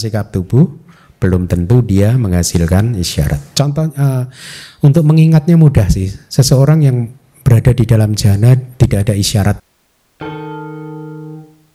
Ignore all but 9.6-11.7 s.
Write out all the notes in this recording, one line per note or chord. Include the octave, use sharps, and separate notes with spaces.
D#3 A4